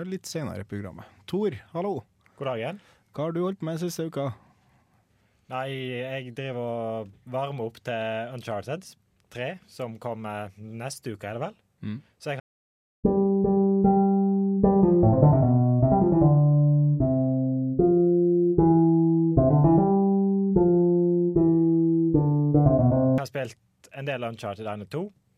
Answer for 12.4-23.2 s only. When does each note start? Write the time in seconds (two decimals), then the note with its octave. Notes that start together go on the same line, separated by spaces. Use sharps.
13.05 G3
13.44 G3
13.84 G3
14.63 G3
14.83 F3
15.03 A2
15.13 C3
15.22 D3
15.33 C3
15.42 B2
15.82 C3
15.92 G3
16.01 F3
16.12 E3
16.21 D3
17.00 C3
17.79 F3
18.58 E3
19.37 C3
19.50 D3
19.64 E3
19.78 G3
20.56 F3
21.36 E3
22.14 D3
22.54 D3
22.66 C3
22.79 B2
22.92 C3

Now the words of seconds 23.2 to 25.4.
har spilt en del Uncharted 1 og 2,